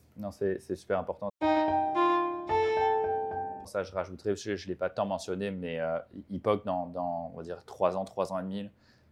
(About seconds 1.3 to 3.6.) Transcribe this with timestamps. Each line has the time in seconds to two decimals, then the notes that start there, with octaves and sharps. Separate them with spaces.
1.42 D#4 G5
1.68 G5
1.95 F4
2.49 A4 A5
2.77 G5
3.04 G5
3.31 G5